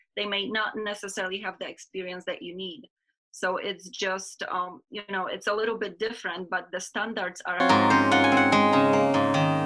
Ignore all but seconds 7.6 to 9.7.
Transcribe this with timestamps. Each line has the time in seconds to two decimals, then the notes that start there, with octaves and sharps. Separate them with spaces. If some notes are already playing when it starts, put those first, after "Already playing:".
Already playing: F3 C4 F4 F#4 C#5
7.69 G#2 A#4
7.90 C#4 C5
8.11 F4 F#5
8.24 G#5
8.32 C4
8.37 F#5
8.52 G#3
8.72 C#3 A#5
8.93 A#3
9.14 G#2
9.34 D#3